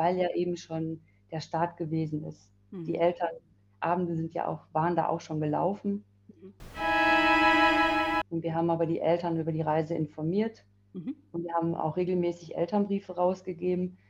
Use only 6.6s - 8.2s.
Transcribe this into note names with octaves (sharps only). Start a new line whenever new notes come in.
D#4 E4 E5 G#5 B5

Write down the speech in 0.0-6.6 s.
weil ja eben schon der Start gewesen ist. Mhm. Die Elternabende sind ja auch, waren da auch schon gelaufen. Mhm.